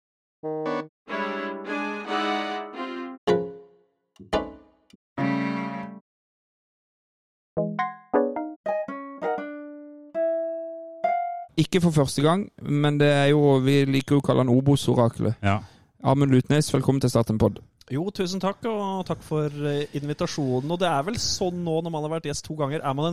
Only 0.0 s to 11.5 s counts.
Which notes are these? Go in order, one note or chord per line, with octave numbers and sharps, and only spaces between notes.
D#3
B3 D4 C#5
G3 G#3 D4 E4 C#5
G#3 D4 G#5
G#3 D#4 E4 D5 E5 F#5
C4 F4 G4
C#3 F3 A#4 B4
A3 C4 C#4 D#4 B4 D5
C#3 G3 A3
E3 G#3
F#5 C6 G#6 A#6 C7
B3 D4 G#4 B4 C#5 D5
D#4 F5
D#5 G#5
C#4
D#4 A#4 F5 F#5
D4
E4
F5 F#5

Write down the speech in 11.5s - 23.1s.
ikke for første gang, men det er jo Vi liker jo å kalle han Obos-oraklet. Ja. Amund Lutnes, velkommen til Start en pod. Jo, tusen takk, og takk for eh, invitasjonen. Og det er vel sånn nå når man har vært gjest to ganger, er man